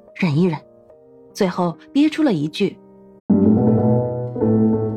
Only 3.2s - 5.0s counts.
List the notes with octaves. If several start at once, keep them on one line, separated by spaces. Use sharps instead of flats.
G2 G3
A2 A3
B2 B3
A2 A3
B2 B3
B3
A2 A3
A2 A3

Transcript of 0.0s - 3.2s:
忍一忍，最后憋出了一句